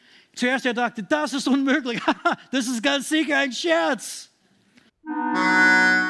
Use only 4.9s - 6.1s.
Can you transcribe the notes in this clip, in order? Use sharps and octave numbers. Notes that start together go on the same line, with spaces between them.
B3 D4 D#4
F#3